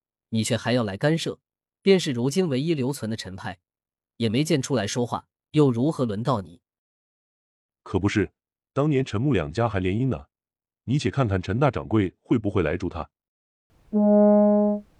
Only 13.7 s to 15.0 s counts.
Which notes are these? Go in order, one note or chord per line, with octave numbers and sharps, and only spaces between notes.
G#3